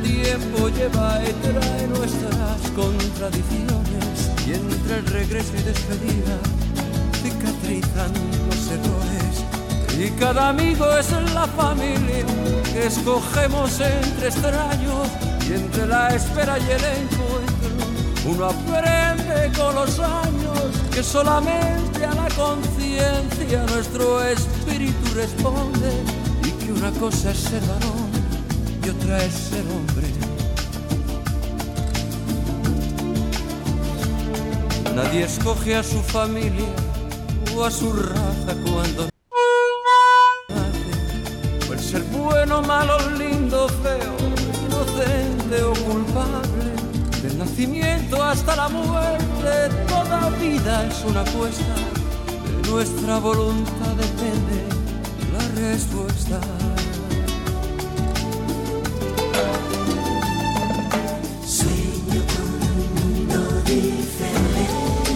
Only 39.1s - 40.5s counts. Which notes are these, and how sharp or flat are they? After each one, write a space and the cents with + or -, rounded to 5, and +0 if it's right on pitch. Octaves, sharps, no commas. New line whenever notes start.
B4 -35
B4 +10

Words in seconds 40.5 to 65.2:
nace. Puede ser bueno, malo, lindo, feo, inocente o culpable. Del nacimiento hasta la muerte, toda vida es una apuesta. De nuestra voluntad depende la respuesta.